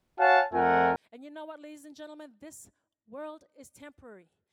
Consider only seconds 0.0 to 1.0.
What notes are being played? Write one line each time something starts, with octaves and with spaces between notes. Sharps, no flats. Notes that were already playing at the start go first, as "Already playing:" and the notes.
F#4 C#5 F5 F#5 G#5 A5
F2 F3 A3 A#4 F#5 G#5